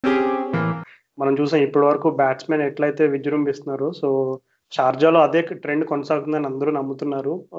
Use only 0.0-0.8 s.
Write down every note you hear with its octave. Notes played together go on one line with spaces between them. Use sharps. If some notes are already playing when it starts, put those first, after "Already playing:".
C4 C#4 G4 G#4
A2 E3 A#3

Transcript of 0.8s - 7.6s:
మనం చూసాం ఇప్పటి వరకు బ్యాట్స్మెన్ ఎట్లయితే విజృంభిస్తున్నారో సో షార్జాలో అదే ట్రెండ్ కొనసాగుతుందని అందరూ నమ్ముతున్నారు.